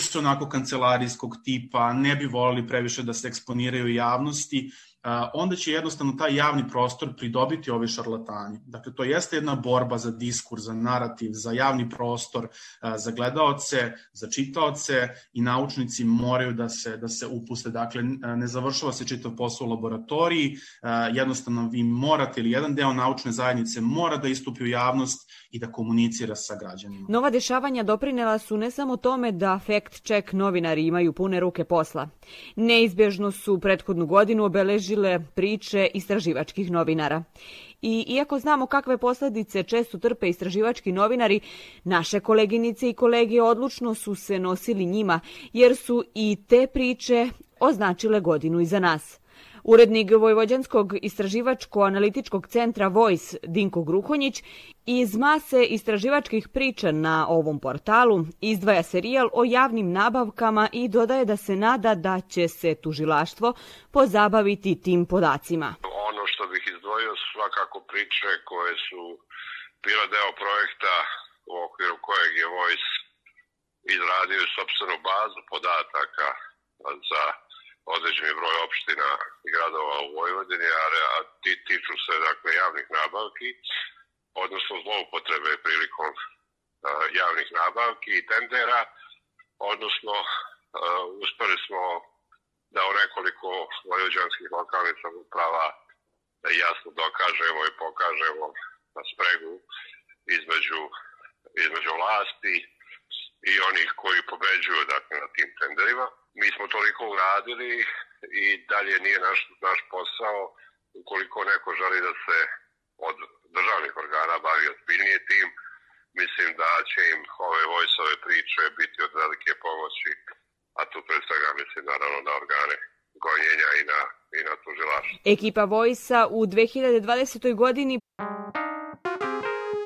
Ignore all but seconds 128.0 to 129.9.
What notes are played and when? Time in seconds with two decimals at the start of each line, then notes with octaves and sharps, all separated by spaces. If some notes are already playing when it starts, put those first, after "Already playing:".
128.19 G3 G#3
128.55 D4 D#4 F5
129.05 F4 F#4
129.21 C4 G4 G#4 F5
129.43 A#4 C5